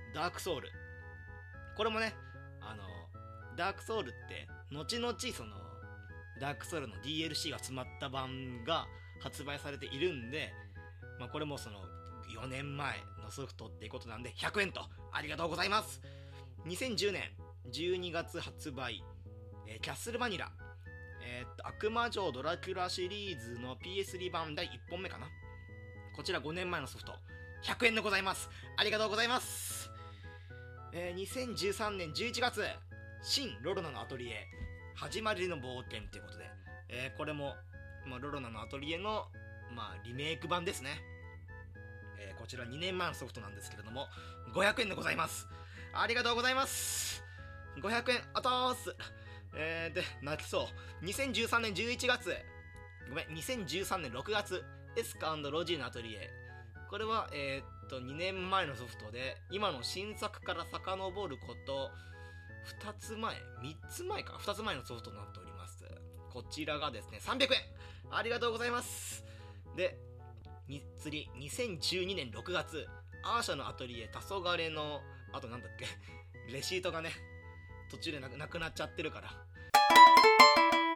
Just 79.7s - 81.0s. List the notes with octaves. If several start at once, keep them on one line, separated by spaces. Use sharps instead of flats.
D5 G#5
E4
B5
E4
C6
A4
D5 C6
E4
E4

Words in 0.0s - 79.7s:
ダークソウル。これもね、あの、ダークソウルって、後々その、ダークソウルの DLC が詰まった版が 発売されているんで、まあ、これもその、4年前のソフトっていうことなんで、100円と、ありがとうございます 2010年 12月発売、えー、キャッスルバニラ。えー、っと、悪魔城ドラキュラシリーズの PS3 版第1本目かな。こちら5年前のソフト。100円でございます。ありがとうございます。えー、2013年11月、新ロロナのアトリエ、始まりの冒険ということで、えー、これも、まあ、ロロナのアトリエの、まあ、リメイク版ですね。えー、こちら2年前のソフトなんですけれども、500円でございます。ありがとうございます。500円、あとーす。えー、で泣きそ う2013年11月 ごめん2013年6月 エスカロジーのアトリエ これはえー、っと2年前のソフトで今の新作から遡ること 2つ前3つ前か2つ前のソフトになっております こちらがですね300円 ありがとうございます。で 次2012年6月。アーシャのアトリエ黄昏のあとなんだっけ？レシートがね途中でなくなっちゃってるから。